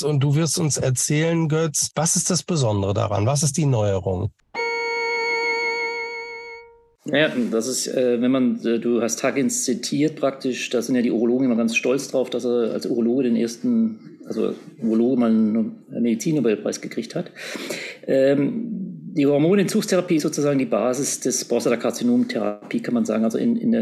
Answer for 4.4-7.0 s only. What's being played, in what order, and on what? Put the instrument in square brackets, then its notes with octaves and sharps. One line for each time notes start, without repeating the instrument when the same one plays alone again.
[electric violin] A#4 C#7